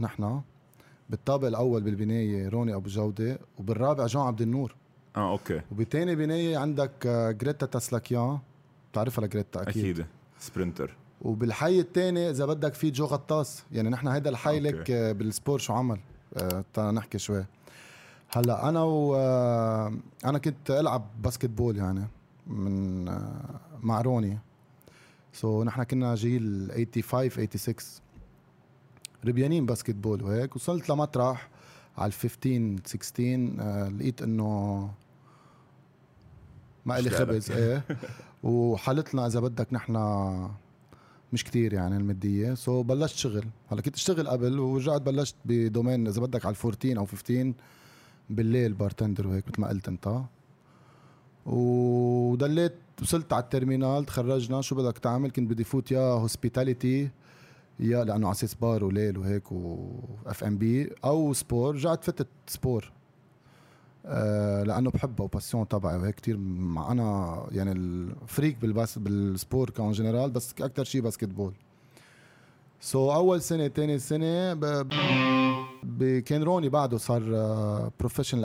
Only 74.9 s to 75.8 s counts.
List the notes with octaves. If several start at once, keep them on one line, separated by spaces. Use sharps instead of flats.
D3
F#3
C3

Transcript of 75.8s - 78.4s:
كان روني بعده صار بروفيشنال